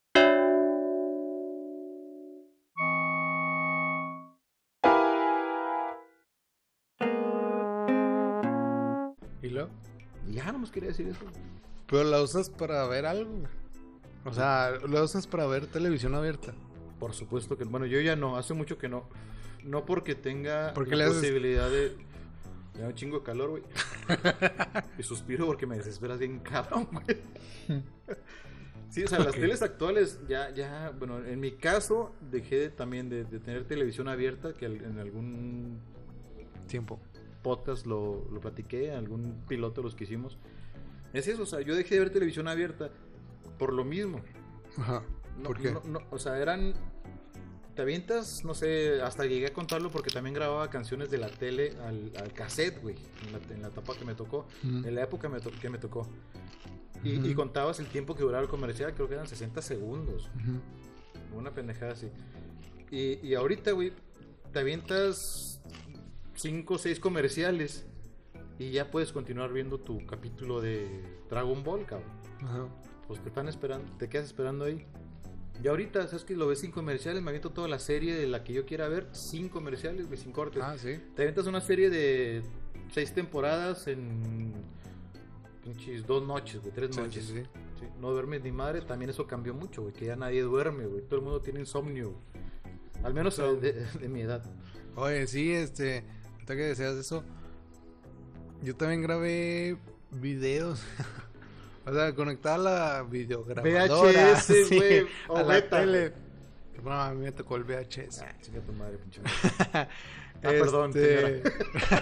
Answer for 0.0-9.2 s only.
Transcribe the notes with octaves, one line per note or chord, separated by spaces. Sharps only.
D4 F#4 C#5 D5 E5
E3 C4 D#5 C#6
E4 G4 A#4 B4 F5 G#5
G#3 A#3 B3
C4
A#2 C#4